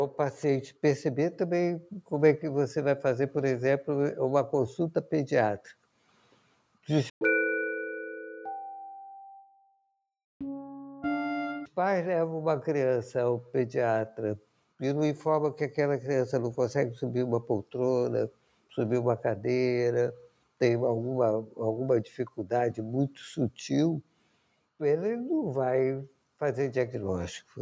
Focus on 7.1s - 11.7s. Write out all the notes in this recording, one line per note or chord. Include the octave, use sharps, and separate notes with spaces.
E4 A4 B4 C5 F#6 D7
G5
C#4
D4 F5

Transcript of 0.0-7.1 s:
o paciente perceber também como é que você vai fazer, por exemplo, uma consulta pediátrica. Os